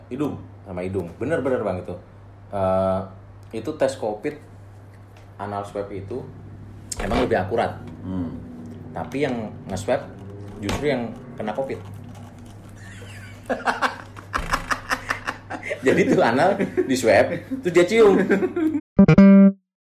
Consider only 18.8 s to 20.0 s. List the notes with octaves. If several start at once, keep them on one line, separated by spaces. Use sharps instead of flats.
G3
D#3
G3